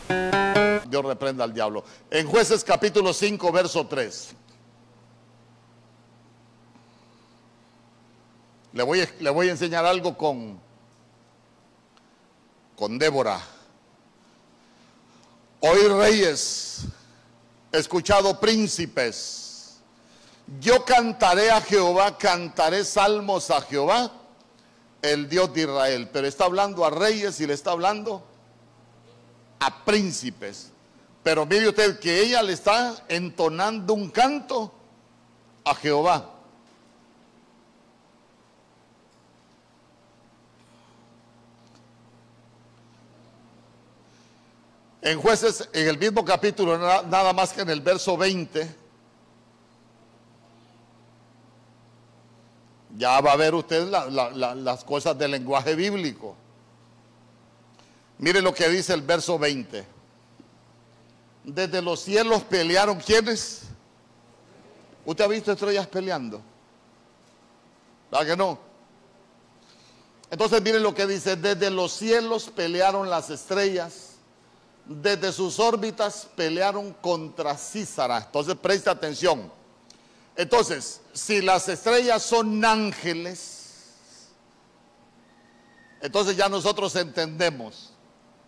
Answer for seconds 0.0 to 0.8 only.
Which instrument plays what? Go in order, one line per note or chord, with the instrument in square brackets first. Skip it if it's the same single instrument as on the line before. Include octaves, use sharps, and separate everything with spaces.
[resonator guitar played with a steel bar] F#3
G3
G#3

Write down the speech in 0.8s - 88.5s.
Dios reprenda al diablo. En jueces capítulo 5, verso 3. Le voy, le voy a enseñar algo con, con Débora. Hoy reyes escuchado príncipes. Yo cantaré a Jehová, cantaré salmos a Jehová, el Dios de Israel. Pero está hablando a reyes y le está hablando a príncipes. Pero mire usted que ella le está entonando un canto a Jehová. En jueces, en el mismo capítulo, nada más que en el verso 20, ya va a ver usted las cosas del lenguaje bíblico. Mire lo que dice el verso 20. Desde los cielos pelearon quienes. ¿Usted ha visto estrellas peleando? ¿Verdad que no? Entonces mire lo que dice, desde los cielos pelearon las estrellas desde sus órbitas pelearon contra Císara. Entonces presta atención. Entonces, si las estrellas son ángeles, entonces ya nosotros entendemos.